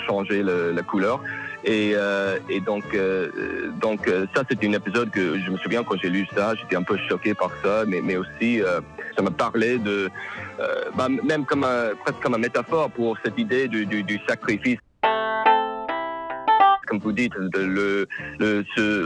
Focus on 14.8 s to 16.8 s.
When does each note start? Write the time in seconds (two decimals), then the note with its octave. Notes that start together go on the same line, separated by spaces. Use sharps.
15.03 C3 A3 A4
15.46 A3 C4 A4
15.88 C3 E4
16.30 C3
16.48 A4
16.60 G4